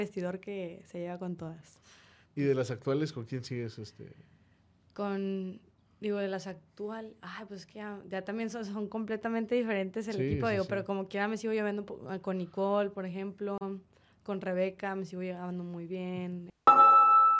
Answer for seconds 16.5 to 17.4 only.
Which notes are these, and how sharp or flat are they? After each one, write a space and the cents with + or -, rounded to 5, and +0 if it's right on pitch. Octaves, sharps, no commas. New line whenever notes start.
E6 +0